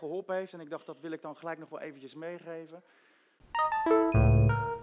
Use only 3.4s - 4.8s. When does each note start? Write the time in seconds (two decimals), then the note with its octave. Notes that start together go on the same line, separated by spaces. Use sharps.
3.55 D#5 A#5
3.72 A5
3.86 E4 A4
4.12 C#2 A2 D#7
4.49 A#4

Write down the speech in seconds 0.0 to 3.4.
geholpen heeft, en ik dacht dat wil ik dan gelijk nog wel eventjes meegeven,